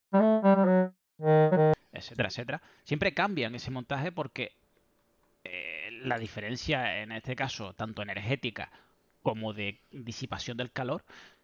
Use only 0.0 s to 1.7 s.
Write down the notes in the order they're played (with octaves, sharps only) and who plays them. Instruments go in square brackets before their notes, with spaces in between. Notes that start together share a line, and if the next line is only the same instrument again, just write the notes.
[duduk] G3
A3
G3
G3
F#3
D#3
F#3
D#3